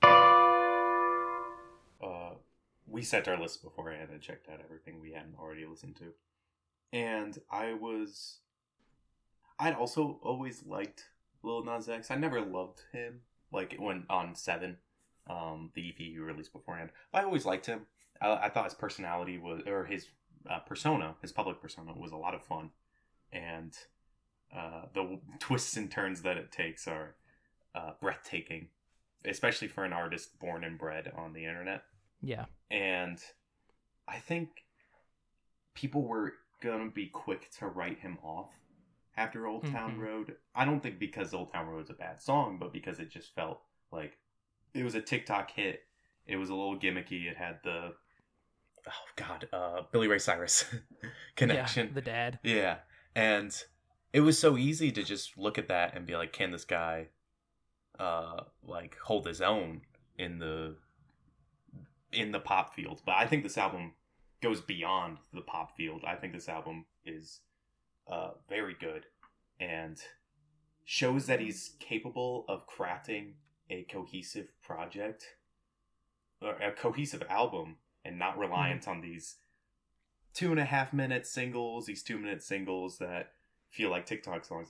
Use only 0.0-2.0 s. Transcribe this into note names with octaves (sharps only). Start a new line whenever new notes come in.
F4 B4 D5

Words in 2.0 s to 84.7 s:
Uh, we set our list beforehand and checked out everything we hadn't already listened to, and I was. I'd also always liked Lil Nas X. I never loved him like when on Seven, um, the EP he released beforehand. I always liked him. I, I thought his personality was or his uh, persona, his public persona, was a lot of fun, and uh, the twists and turns that it takes are uh, breathtaking, especially for an artist born and bred on the internet. Yeah, and I think people were gonna be quick to write him off after Old Town mm-hmm. Road. I don't think because Old Town Road is a bad song, but because it just felt like it was a TikTok hit. It was a little gimmicky. It had the oh god, uh, Billy Ray Cyrus connection. Yeah, the dad. Yeah, and it was so easy to just look at that and be like, can this guy, uh, like hold his own in the in the pop field? But I think this album goes beyond the pop field. I think this album is uh, very good and shows that he's capable of crafting a cohesive project or a cohesive album and not reliant mm-hmm. on these two and a half minute singles, these two minute singles that feel like TikTok songs.